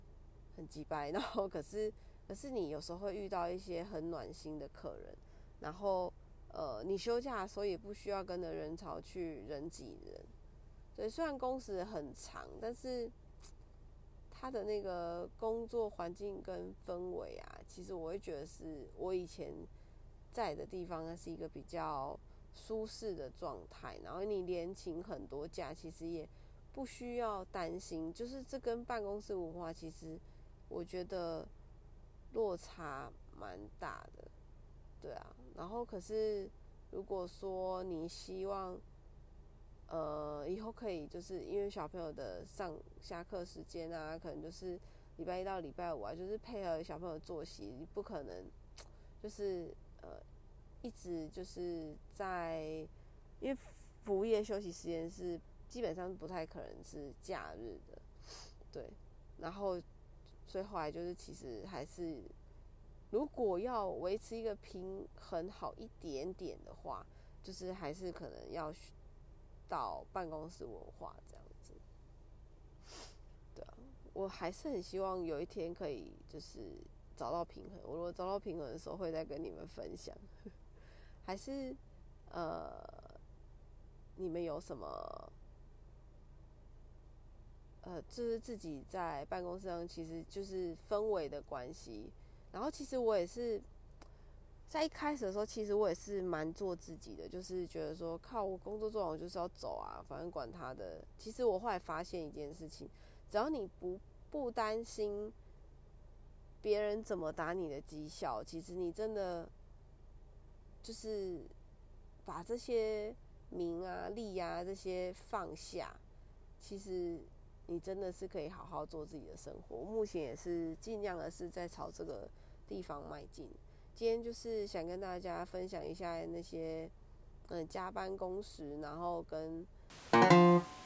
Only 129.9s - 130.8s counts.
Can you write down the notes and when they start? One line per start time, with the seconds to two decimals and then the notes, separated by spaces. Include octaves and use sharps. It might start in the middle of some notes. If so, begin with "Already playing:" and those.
130.13 A#2
130.22 F#3
130.30 F3